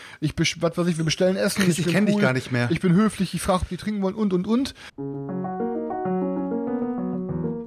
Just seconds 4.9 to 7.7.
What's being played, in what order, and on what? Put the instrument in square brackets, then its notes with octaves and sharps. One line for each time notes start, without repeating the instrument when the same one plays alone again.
[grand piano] C#3
C#3
F#3
F#4
A#3
D#4
F#4
F#3
C#4
C#4
A#3
B3
B3
F#3
F#3
E2
A#3